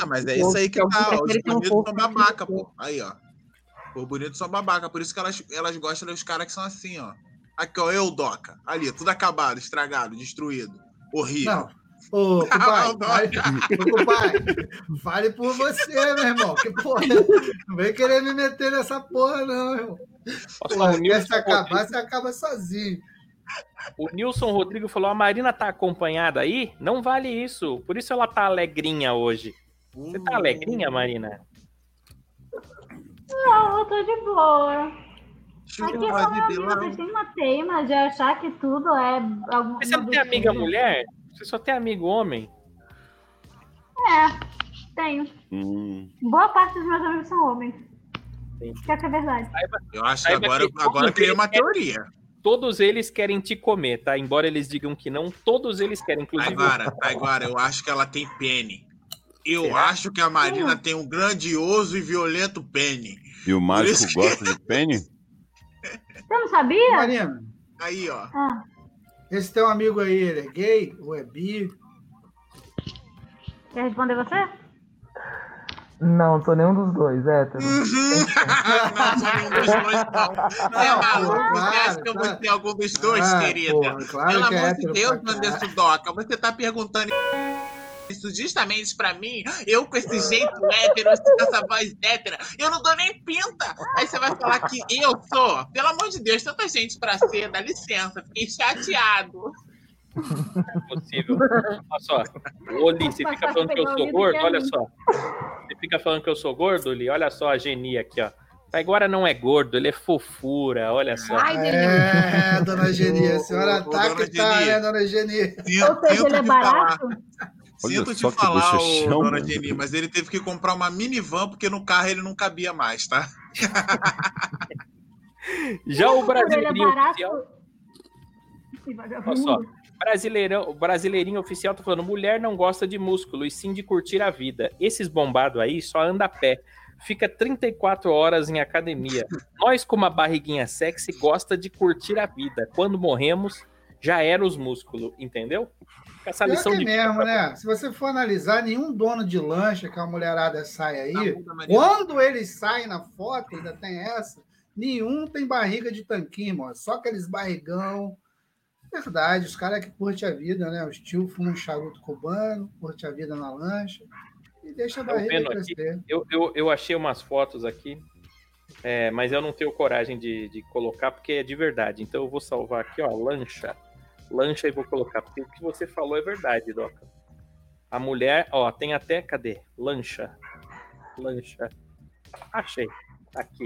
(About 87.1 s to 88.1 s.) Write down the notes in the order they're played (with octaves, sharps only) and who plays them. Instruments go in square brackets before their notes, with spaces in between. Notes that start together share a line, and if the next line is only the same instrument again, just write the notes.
[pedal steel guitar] B4 [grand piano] C#5
[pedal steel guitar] C#4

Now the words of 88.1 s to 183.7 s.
isso justamente pra mim? Eu com esse jeito hétero, assim, com essa voz hétera, eu não dou nem pinta. Aí você vai falar que eu sou? Pelo amor de Deus, tanta gente pra ser, dá licença, fiquei chateado. Não é possível. Olha só. Ô, Li, você fica falando que eu sou gordo? Olha só. Você fica falando que eu sou gordo, Li? Olha só a Geni aqui, ó. Agora não é gordo, ele é fofura, olha só. Ai. É, dona Geni, a senhora Ô, tá que tá, né, dona Geni? Sinto, Ou seja, ele é te falar, barato? Sinto te falar, ô, bochechão, dona mano. Geni, mas ele teve que comprar uma minivan porque no carro ele não cabia mais, tá? Já o Ele é barato. oficial. Esse Olha só. Brasileirão, o brasileirinho oficial tá falando: mulher não gosta de músculo e sim de curtir a vida. Esses bombados aí só anda a pé. Fica 34 horas em academia. Nós, com uma barriguinha sexy, gosta de curtir a vida. Quando morremos, já era os músculos, entendeu? Essa Pior lição que é de mesmo, né? Se você for analisar, nenhum dono de lancha que a mulherada sai aí, Maria. quando eles saem na foto, ainda tem essa, nenhum tem barriga de tanquinho, mano. Só aqueles barrigão. Verdade, os caras que curtem a vida, né? Os tio fumam um charuto cubano, curte a vida na lancha e deixa a Tô barriga crescer. Eu, eu, eu achei umas fotos aqui, é, mas eu não tenho coragem de, de colocar porque é de verdade. Então eu vou salvar aqui, ó, lancha. Lancha e vou colocar, porque o que você falou é verdade, Doca. A mulher, ó, tem até, cadê? Lancha. Lancha. Achei. Tá aqui.